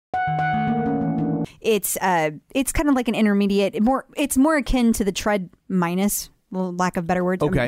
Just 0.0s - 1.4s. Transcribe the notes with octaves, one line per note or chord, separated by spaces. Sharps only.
F#5
D#3
F#5
A3
A#3
C#4
E3
D4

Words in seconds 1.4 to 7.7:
it's uh it's kind of like an intermediate, more it's more akin to the tread minus. well, Lack of better words, Okay.